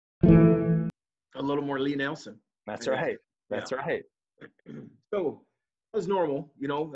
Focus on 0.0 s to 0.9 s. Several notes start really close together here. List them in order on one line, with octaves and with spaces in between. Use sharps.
F3 A3 E3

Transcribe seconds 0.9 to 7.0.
A little more Lee Nelson. That's right. That's Yeah. right. So, as normal, you know,